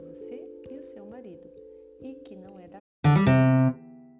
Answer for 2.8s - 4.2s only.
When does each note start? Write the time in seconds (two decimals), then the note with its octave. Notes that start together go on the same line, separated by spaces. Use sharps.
3.04 D3
3.15 G3
3.26 C3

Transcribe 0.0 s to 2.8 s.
você e o seu marido e que não é da